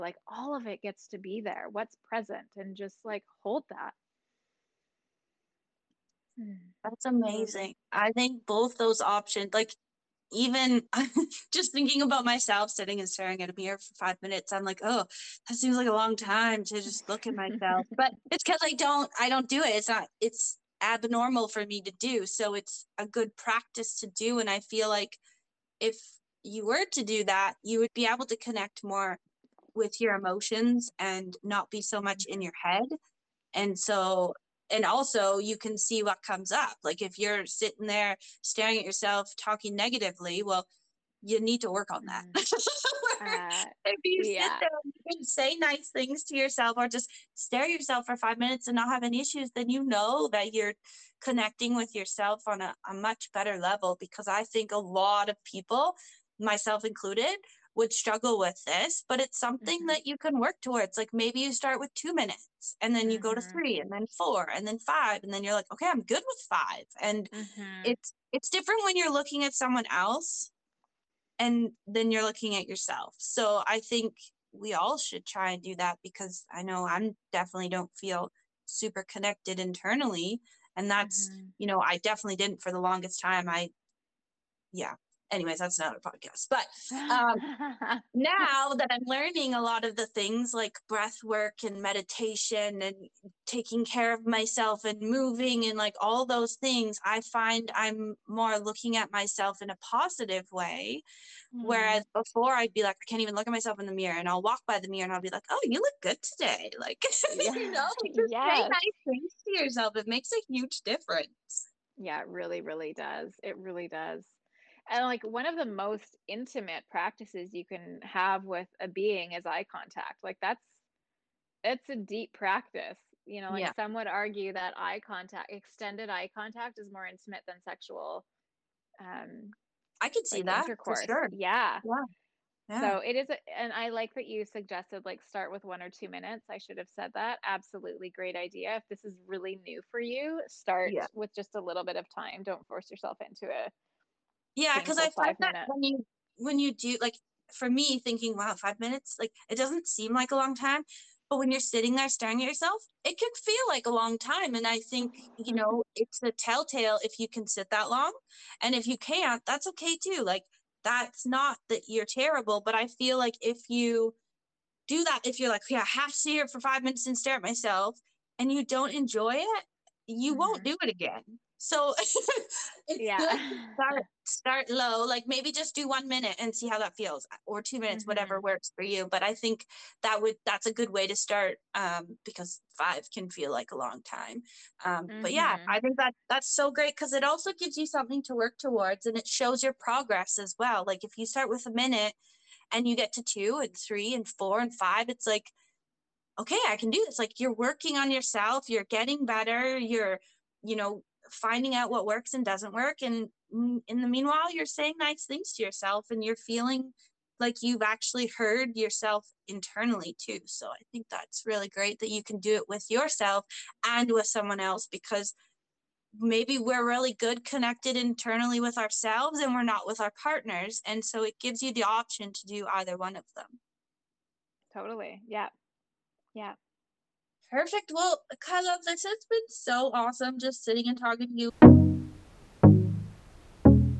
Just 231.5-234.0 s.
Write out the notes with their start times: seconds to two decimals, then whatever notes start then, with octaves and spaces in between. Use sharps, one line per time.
231.62 F#2 C#3 F#3 B3 D#4
232.63 G#2 D#3 F#3
233.65 E2 B2 G#3 C#4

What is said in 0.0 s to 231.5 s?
like all of it gets to be there. What's present and just like hold that. Hmm. That's amazing. I think both those options, like even just thinking about myself sitting and staring at a mirror for five minutes, I'm like, oh, that seems like a long time to just look at myself. but it's because I don't, I don't do it. It's not, it's abnormal for me to do. So it's a good practice to do. And I feel like if you were to do that, you would be able to connect more with your emotions and not be so much in your head. And so, and also you can see what comes up. Like if you're sitting there staring at yourself, talking negatively, well, you need to work on that. Mm. uh, if you yeah. sit there and you can say nice things to yourself or just stare at yourself for five minutes and not have any issues, then you know that you're connecting with yourself on a, a much better level because I think a lot of people, myself included, would struggle with this, but it's something mm-hmm. that you can work towards. Like maybe you start with two minutes and then you mm-hmm. go to mm-hmm. three and then four and then five and then you're like, okay, I'm good with five. And mm-hmm. it's it's different when you're looking at someone else and then you're looking at yourself. So I think we all should try and do that because I know I'm definitely don't feel super connected internally. And that's, mm-hmm. you know, I definitely didn't for the longest time. I, yeah, anyways, that's another podcast. But um, now that I'm learning a lot of the things like breath work and meditation and taking care of myself and moving and like all those things, I find I'm more looking at myself in a positive way. Mm. Whereas before I'd be like, I can't even look at myself in the mirror and I'll walk by the mirror and I'll be like, oh, you look good today. Like, yeah. you know, just yes. say nice things to yourself. It makes a huge difference. Yeah, it really, really does. It really does and like one of the most intimate practices you can have with a being is eye contact. Like that's it's a deep practice. You know like yeah. some would argue that eye contact extended eye contact is more intimate than sexual um i could see like, that intercourse. for sure. Yeah. yeah. Yeah. so it is a, and i like that you suggested like start with one or two minutes. I should have said that. Absolutely great idea. If this is really new for you start yeah. with just a little bit of time. Don't force yourself into a yeah because i find that when you when you do like for me thinking wow five minutes like it doesn't seem like a long time but when you're sitting there staring at yourself it can feel like a long time and i think you know mm-hmm. it's a telltale if you can sit that long and if you can't that's okay too like that's not that you're terrible but i feel like if you do that if you're like yeah i have to sit here for five minutes and stare at myself and you don't enjoy it you mm-hmm. won't do it again so it's yeah. good start start low, like maybe just do one minute and see how that feels, or two minutes, mm-hmm. whatever works for you. But I think that would that's a good way to start um, because five can feel like a long time. Um, mm-hmm. But yeah, mm-hmm. I think that that's so great because it also gives you something to work towards, and it shows your progress as well. Like if you start with a minute and you get to two and three and four and five, it's like okay, I can do this. Like you're working on yourself, you're getting better, you're you know finding out what works and doesn't work. And in the meanwhile you're saying nice things to yourself and you're feeling like you've actually heard yourself internally too. So i think that's really great that you can do it with yourself and with someone else because maybe we're really good connected internally with ourselves and we're not with our partners. And so it gives you the option to do either one of them. Totally. Yeah. Yeah Perfect. Well, Kyla, this has been so awesome just sitting and talking to you